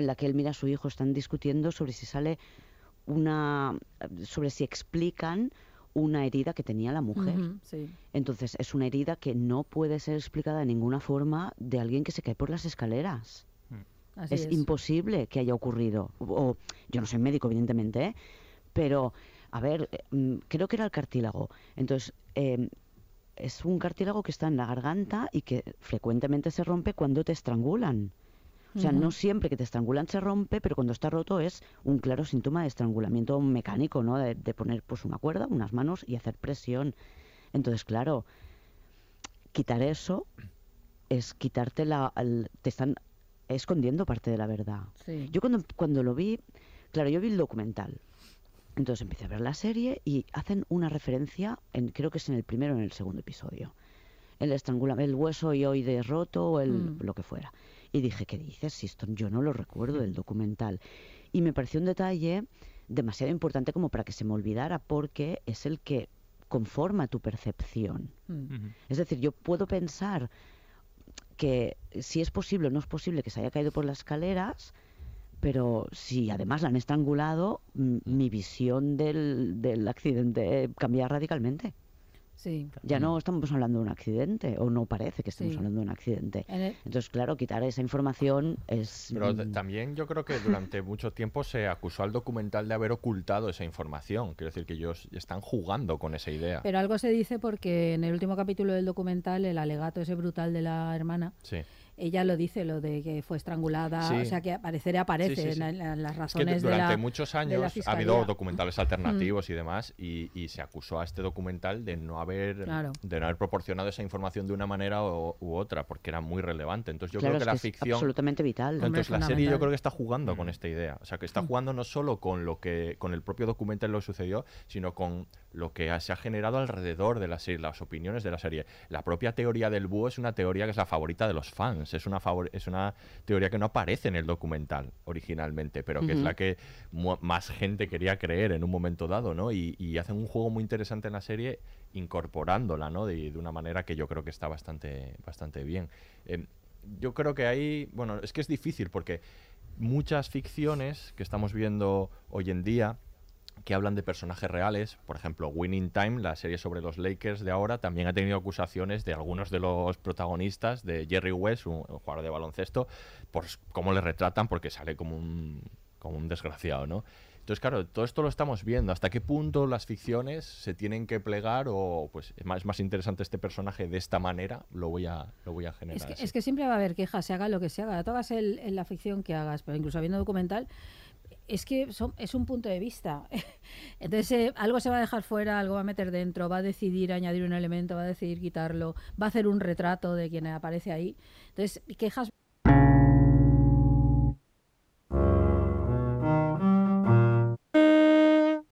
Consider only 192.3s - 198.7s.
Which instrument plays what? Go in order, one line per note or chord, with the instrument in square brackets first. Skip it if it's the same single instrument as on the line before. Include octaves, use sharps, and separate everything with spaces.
[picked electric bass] A#1 C#3
[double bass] C#2 F#2
B2
D#3
G3
A#2
[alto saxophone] D#4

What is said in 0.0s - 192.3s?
en la que él mira a su hijo. Están discutiendo sobre si sale una. sobre si explican una herida que tenía la mujer. sí. Entonces es una herida que no puede ser explicada de ninguna forma de alguien que se cae por las escaleras. Así es, es. imposible que haya ocurrido. O, yo no soy médico, evidentemente, ¿eh? pero, a ver, eh, mm, creo que era el cartílago. Entonces, eh, es un cartílago que está en la garganta y que frecuentemente se rompe cuando te estrangulan. O sea, no siempre que te estrangulan se rompe, pero cuando está roto es un claro síntoma de estrangulamiento mecánico, ¿no? De, de poner pues una cuerda, unas manos y hacer presión. Entonces, claro, quitar eso es quitarte la... te están escondiendo parte de la verdad. Sí. Yo cuando, cuando lo vi, claro, yo vi el documental. Entonces empecé a ver la serie y hacen una referencia, en, creo que es en el primero o en el segundo episodio. El estrangula, el hueso ioide roto o el, Mm. lo que fuera. Y dije, ¿qué dices? Si esto yo no lo recuerdo del documental. Y me pareció un detalle demasiado importante como para que se me olvidara porque es el que conforma tu percepción. Mm. Es decir, yo puedo pensar que si es posible o no es posible que se haya caído por las escaleras, pero si además la han estrangulado, mi visión del, del accidente cambia radicalmente. Sí. Ya no estamos hablando de un accidente, o no parece que estemos Sí. hablando de un accidente. Entonces, claro, quitar esa información es... Pero mm, también yo creo que durante mucho tiempo se acusó al documental de haber ocultado esa información. Quiero decir que ellos están jugando con esa idea. Pero algo se dice porque en el último capítulo del documental, el alegato ese brutal de la hermana, Sí. Ella lo dice, lo de que fue estrangulada, Sí. o sea que aparecer aparece Sí, sí, sí. En, la- en las Es que razones de durante la- muchos años ha habido documentales alternativos y demás y, y se acusó a este documental de no haber Claro. de no haber proporcionado esa información de una manera o- u otra porque era muy relevante. Entonces yo claro, creo que es la que es ficción absolutamente vital. entonces la serie yo creo que está jugando con esta idea. O sea que está jugando no solo con lo que con el propio documental lo que sucedió sino con lo que se ha generado alrededor de la serie las opiniones de la serie. La propia teoría del búho es una teoría que es la favorita de los fans es una favor- es una teoría que no aparece en el documental originalmente pero que es la que más gente quería creer en un momento dado no y, y hacen un juego muy interesante en la serie incorporándola no de, de una manera que yo creo que está bastante bastante bien. Eh, yo creo que ahí bueno es que es difícil porque muchas ficciones que estamos viendo hoy en día que hablan de personajes reales. Por ejemplo, Winning Time, la serie sobre los Lakers de ahora, también ha tenido acusaciones de algunos de los protagonistas, de Jerry West, un, un jugador de baloncesto, por cómo le retratan, porque sale como un, como un desgraciado, ¿no? Entonces, claro, todo esto lo estamos viendo. ¿Hasta qué punto las ficciones se tienen que plegar o pues es más, es más interesante este personaje de esta manera? Lo voy a, lo voy a generar. Es que, así. es que siempre va a haber quejas, se haga lo que se haga. Tú hagas el- en la ficción que hagas, pero incluso habiendo documental, es que son- es un punto de vista. Entonces, eh, algo se va a dejar fuera, algo va a meter dentro, va a decidir añadir un elemento, va a decidir quitarlo, va a hacer un retrato de quien aparece ahí. Entonces, quejas